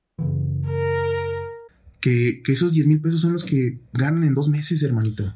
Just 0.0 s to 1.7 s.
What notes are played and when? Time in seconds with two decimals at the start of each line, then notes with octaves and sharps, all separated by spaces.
0.19 F#1 C#3 E3
0.67 A#4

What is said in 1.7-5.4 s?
que, que esos 10 mil pesos son los que ganan en dos meses, hermanito.